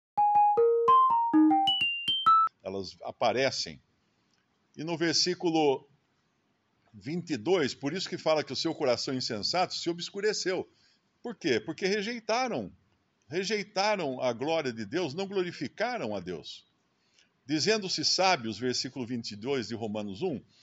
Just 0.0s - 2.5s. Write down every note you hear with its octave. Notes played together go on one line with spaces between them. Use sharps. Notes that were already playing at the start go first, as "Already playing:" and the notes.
G#5
G#5
A#4
C6
A#5
D#4
G5
F#7
F7
G7
E6